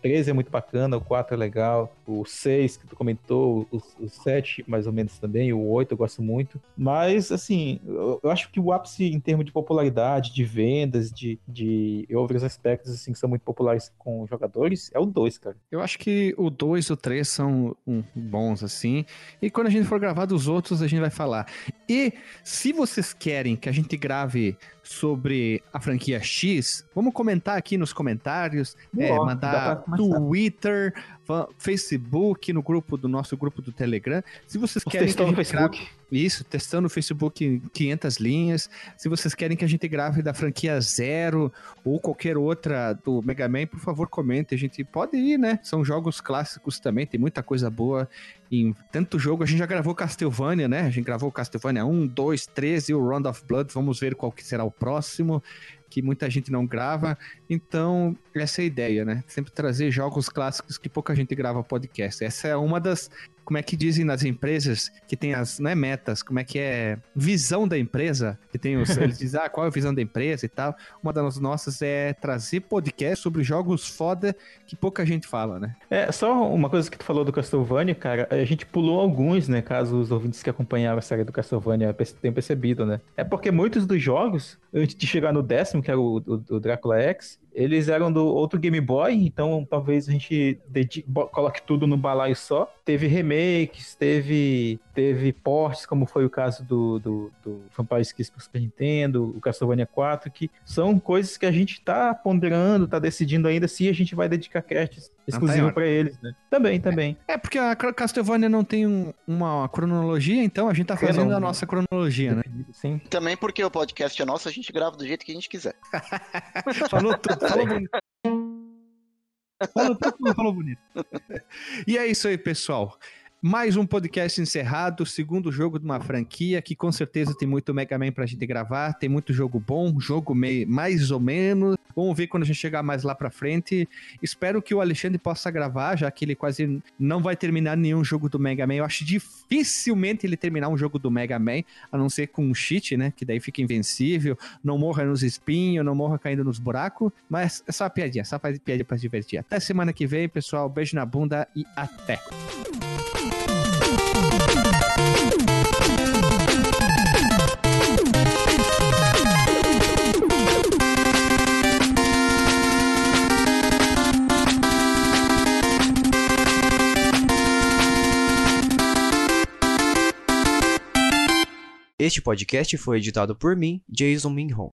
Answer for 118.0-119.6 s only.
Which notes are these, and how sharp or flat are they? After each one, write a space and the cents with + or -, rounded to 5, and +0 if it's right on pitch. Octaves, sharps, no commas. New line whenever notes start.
A#3 -25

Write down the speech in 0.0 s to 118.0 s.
13 é muito bacana, o 4 é legal, o 6 que tu comentou, o, o 7 mais ou menos também, o 8 eu gosto muito. Mas, assim, eu, eu acho que o ápice em termos de popularidade, de vendas, de, de outros aspectos, assim, que são muito populares com jogadores, é o 2, cara. Eu acho que o 2 e o 3 são um, bons, assim. E quando a gente for gravar dos outros, a gente vai falar. E se vocês querem que a gente grave sobre a franquia X, vamos comentar aqui nos comentários, Boa, é, mandar Twitter, Facebook, no grupo do nosso grupo do Telegram. Se vocês Os querem que a gente Facebook. Grave, isso, testando o Facebook 500 linhas. Se vocês querem que a gente grave da franquia Zero ou qualquer outra do Mega Man, por favor, comente. A gente pode ir, né? São jogos clássicos também, tem muita coisa boa em tanto jogo. A gente já gravou Castlevania, né? A gente gravou Castlevania 1, 2, 3 e o Round of Blood. Vamos ver qual que será o próximo que muita gente não grava. Então, essa é a ideia, né? Sempre trazer jogos clássicos que pouca gente grava podcast. Essa é uma das como é que dizem nas empresas que tem as, não é metas, como é que é visão da empresa, que tem os, eles dizem, ah, qual é a visão da empresa e tal. Uma das nossas é trazer podcast sobre jogos foda que pouca gente fala, né? É, só uma coisa que tu falou do Castlevania, cara, a gente pulou alguns, né, caso os ouvintes que acompanharam a série do Castlevania tenham percebido, né? É porque muitos dos jogos, antes de chegar no décimo, que era o, o, o Drácula X, eles eram do outro Game Boy, então talvez a gente coloque tudo no balaio só. Teve remakes, teve, teve ports, como foi o caso do, do, do Vampire Kiss pro Super Nintendo, o Castlevania 4, que são coisas que a gente tá ponderando, tá decidindo ainda se a gente vai dedicar casts exclusivo para eles, né? Também, também. É, é, porque a Castlevania não tem um, uma cronologia, então a gente tá fazendo a nossa cronologia, né? Sim. Também porque o podcast é nosso, a gente grava do jeito que a gente quiser. falou tudo, falou bonito.